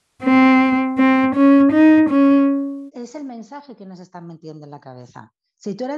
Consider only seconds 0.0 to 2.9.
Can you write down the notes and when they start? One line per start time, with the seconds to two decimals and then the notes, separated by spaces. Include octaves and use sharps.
0.24 C4
0.99 C4
1.35 C#4
1.73 D#4
2.10 C#4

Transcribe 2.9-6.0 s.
es, el mensaje que nos están metiendo en la cabeza. Si tú ahora